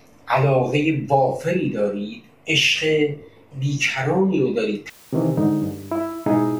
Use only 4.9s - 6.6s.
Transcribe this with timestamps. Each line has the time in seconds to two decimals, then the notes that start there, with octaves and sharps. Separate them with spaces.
5.13 C3 D#3 E3
5.37 G#2 D3 D#4
5.62 G2
5.91 E4
6.26 G#2 B2 D#4 E4 G#4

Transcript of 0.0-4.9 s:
علاقه وافری دارید عشق بیکرانی رو دارید